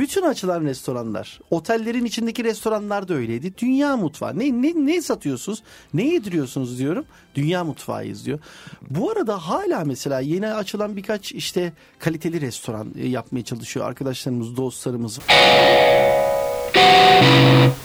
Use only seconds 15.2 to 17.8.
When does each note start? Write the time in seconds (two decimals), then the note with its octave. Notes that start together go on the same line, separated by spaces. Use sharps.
15.30 B4 C#5 D#5 F5 F#5 G#5
16.76 F#4 G4 B4 C5 F#5
17.21 C3 C#4 E4 B4